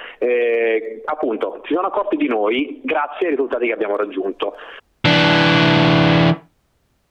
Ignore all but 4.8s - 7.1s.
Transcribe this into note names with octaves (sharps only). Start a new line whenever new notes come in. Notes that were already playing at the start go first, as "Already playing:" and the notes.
E3 D4